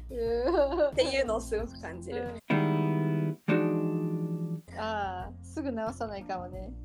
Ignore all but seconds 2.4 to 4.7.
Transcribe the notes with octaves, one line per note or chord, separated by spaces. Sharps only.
D#3 G3 G#3 B3 E4
E3 F3 G#3 D4 D#4 F#4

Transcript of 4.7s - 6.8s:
ああすぐ直さないかもね。